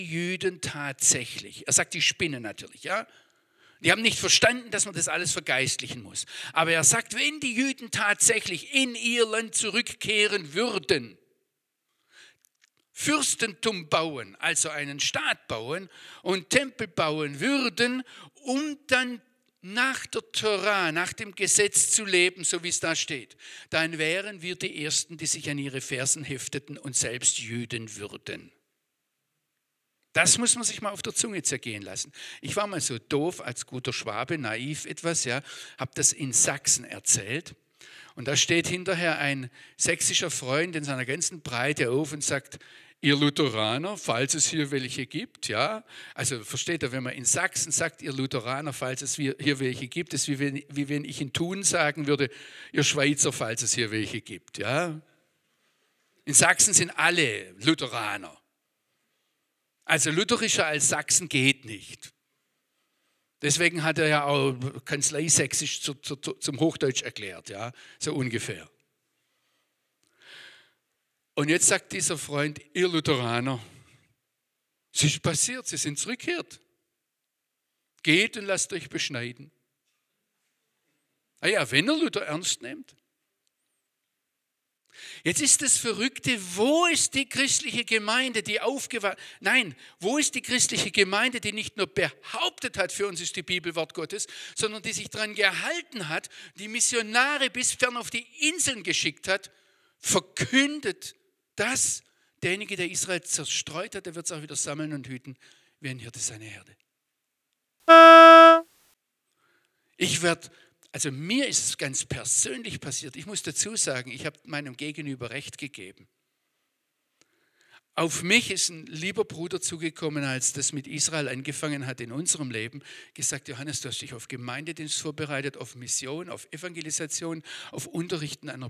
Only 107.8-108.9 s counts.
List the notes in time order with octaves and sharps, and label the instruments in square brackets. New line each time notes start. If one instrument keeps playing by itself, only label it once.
[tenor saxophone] E4